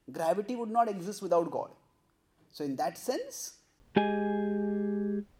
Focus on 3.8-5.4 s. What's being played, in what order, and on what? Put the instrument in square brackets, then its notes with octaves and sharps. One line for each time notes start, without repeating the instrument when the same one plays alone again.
[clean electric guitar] G#3 G4 G#4 D#5 G#5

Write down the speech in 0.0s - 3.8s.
Gravity would not exist without God. So, in that sense,